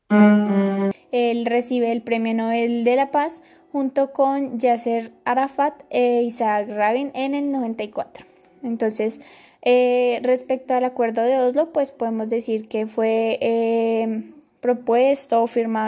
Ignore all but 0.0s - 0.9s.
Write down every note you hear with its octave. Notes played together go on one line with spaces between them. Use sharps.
G#3
G3